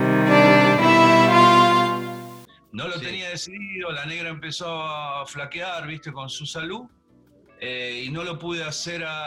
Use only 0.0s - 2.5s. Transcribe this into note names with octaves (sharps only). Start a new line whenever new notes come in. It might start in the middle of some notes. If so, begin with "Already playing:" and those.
Already playing: C3 D#3 G3
D4 D5
B2 G3 E4 E5
F4 F5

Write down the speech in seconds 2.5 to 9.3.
No lo tenía decidido, la negra empezó a flaquear, viste, con su salud. Eh, y no lo pude hacer